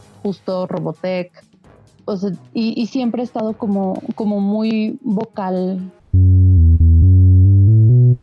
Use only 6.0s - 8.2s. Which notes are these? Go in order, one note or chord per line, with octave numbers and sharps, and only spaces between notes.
F#2
E2
E2
F#2
G2
A2
B2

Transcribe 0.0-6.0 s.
justo Robotech. O sea, y, siempre he estado como, como muy vocal.